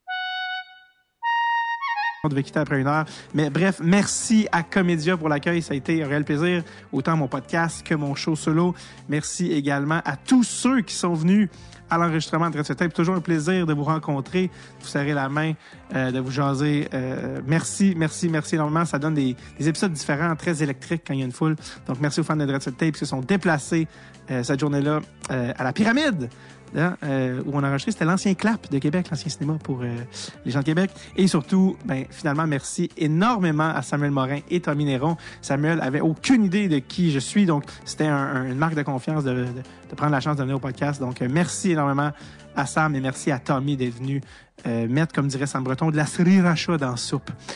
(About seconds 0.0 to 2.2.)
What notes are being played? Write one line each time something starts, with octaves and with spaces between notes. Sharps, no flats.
F#5
A#5
C#6
A#5
G#5
A#5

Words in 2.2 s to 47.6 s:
On devait quitter après une heure. Mais bref, merci à Comédia pour l'accueil. Ça a été un réel plaisir. Autant mon podcast que mon show solo. Merci également à tous ceux qui sont venus à l'enregistrement de Red Tape. Toujours un plaisir de vous rencontrer, de vous serrer la main, euh, de vous jaser. Euh, merci, merci, merci énormément. Ça donne des, des épisodes différents, très électriques quand il y a une foule. Donc, merci aux fans de Red Tape qui se sont déplacés euh, cette journée-là euh, à la pyramide. Hein, euh, où on a enregistré, c'était l'ancien clap de Québec, l'ancien cinéma pour euh, les gens de Québec. Et surtout, ben, finalement, merci énormément à Samuel Morin et Tommy Néron. Samuel avait aucune idée de qui je suis, donc c'était un- un- une marque de confiance de, prendre la chance de venir au podcast. Donc, euh, merci énormément à Sam et merci à Tommy d'être venu euh, mettre, comme dirait Sam Breton, de la sriracha dans soupe.